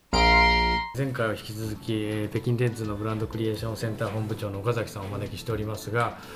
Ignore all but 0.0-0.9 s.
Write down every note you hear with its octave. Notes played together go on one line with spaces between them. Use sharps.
A#1 F5 A#5 C6 D7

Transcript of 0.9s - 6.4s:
前回は引き続き、えー北京電通のブランドクリエーションセンター本部長の岡崎さんをお招きしておりますが